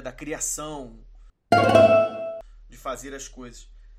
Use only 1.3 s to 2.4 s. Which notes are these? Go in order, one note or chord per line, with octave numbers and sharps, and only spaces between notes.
F5
C#5
C5
F#5
E5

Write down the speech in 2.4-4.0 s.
de fazer as coisas.